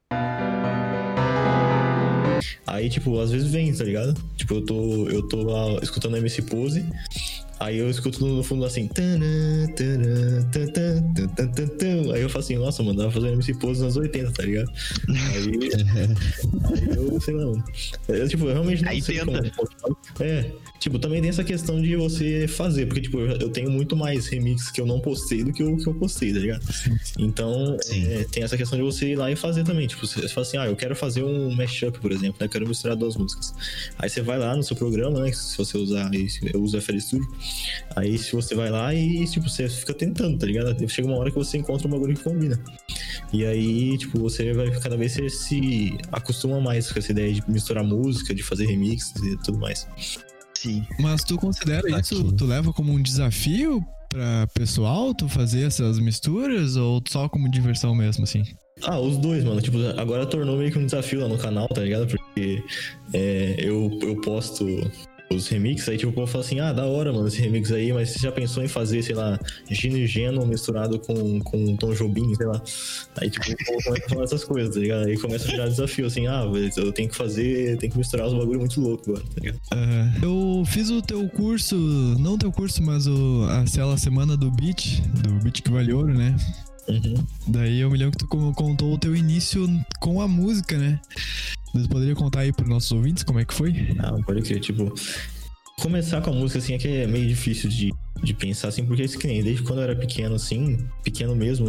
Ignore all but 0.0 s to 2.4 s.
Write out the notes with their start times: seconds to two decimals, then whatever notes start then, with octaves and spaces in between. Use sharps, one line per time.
0.11 B2 F5
0.38 G3 B3
0.64 B2 D#5
0.91 G3 B3
1.17 C3 B4
1.36 G#4
1.44 F3 G#3 B3
1.52 B4
1.70 C3
1.97 F3 G#3 B3
2.24 D3 C5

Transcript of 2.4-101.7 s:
Aí, tipo, às vezes vem, tá ligado? Tipo, eu tô, eu tô lá escutando a MC Pose, aí eu escuto no fundo assim. Aí eu falo assim, nossa, mano, pra fazer MC Pose nos anos 80, tá ligado? Aí, aí eu sei lá, mano. Eu, tipo, eu realmente não Aí sei tenta. como. É, tipo, também tem essa questão de você fazer, porque, tipo, eu tenho muito mais remix que eu não postei do que o que eu postei, tá ligado? Então, é, tem essa questão de você ir lá e fazer também. Tipo, você, você fala assim, ah, eu quero fazer um mashup, por exemplo, né? Eu quero misturar duas músicas. Aí você vai lá no seu programa, né? Se você usar, eu uso o FL Studio. Aí se você vai lá e, tipo, você fica tentando, tá ligado? Chega uma hora que você encontra um bagulho que combina. E aí, tipo, você vai cada vez você se acostuma mais com essa ideia de misturar música, de fazer remix e tudo mais. Sim. Mas tu considera Tá isso, aqui. tu leva como um desafio pra pessoal, tu fazer essas misturas, ou só como diversão mesmo, assim? Ah, os dois, mano. Tipo, agora tornou meio que um desafio lá no canal, tá ligado? Porque é, eu, eu posto os remixes, aí tipo, o povo fala assim, ah, da hora, mano, esse remix aí, mas você já pensou em fazer, sei lá, Gino e Geno misturado com, com Tom Jobim, sei lá. Aí, tipo, o povo começa a falar essas coisas, tá ligado? Aí começa a virar desafio, assim, ah, eu tenho que fazer, tenho que misturar os bagulho muito louco agora, tá ligado? Aham. eu fiz o teu curso, não o teu curso, mas o, aquela semana do beat, do beat que vale ouro, né? Uhum. Daí eu me lembro que tu co- contou o teu início com a música, né? Tu poderia contar aí pros nossos ouvintes como é que foi? Ah, pode crer, tipo. Começar com a música, assim, é que é meio difícil de, de pensar, assim, porque isso que nem desde quando eu era pequeno, assim, pequeno mesmo,